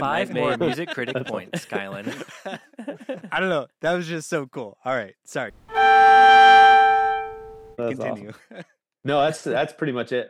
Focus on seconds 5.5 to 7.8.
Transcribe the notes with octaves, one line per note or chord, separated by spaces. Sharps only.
A4 G5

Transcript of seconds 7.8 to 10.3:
That's continue. No, that's that's pretty much it.